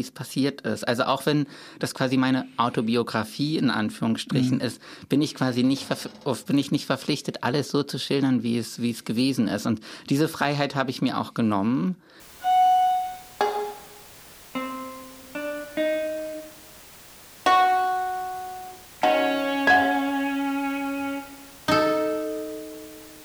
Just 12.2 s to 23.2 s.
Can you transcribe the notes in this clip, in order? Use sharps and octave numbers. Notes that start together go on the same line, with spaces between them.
F#5
G#4
C4
D4
D#4
F#4
D#3 C#4 F#4
E5 F#5 G#6
D#4 A4